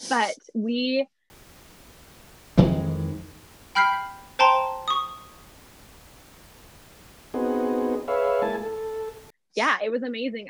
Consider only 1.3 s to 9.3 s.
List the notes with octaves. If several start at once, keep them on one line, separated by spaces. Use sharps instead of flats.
F2 D#3 E3 G#3
G5 B5 F6 G6 B6 C7
C5 G5 A5 A#5 C6
C#6 D#6
B3 C4 D#4 F#4 G#4
G#4 B4 C#5 E5 F5
G#3 A#3 E4 G#5 A5
A4